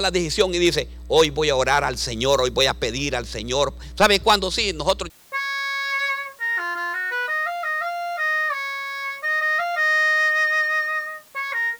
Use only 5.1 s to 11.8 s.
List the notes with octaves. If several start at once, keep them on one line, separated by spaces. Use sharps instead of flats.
C#5
A#4
F4
F4
F#4
B4
D#5
F5
D#5
F5
D#5
C#5
D#5
D#5
F5
D#5
C#5
A#4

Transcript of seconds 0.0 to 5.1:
la decisión y dice, hoy voy a orar al Señor, hoy voy a pedir al Señor. ¿Sabe cuándo sí? Nosotros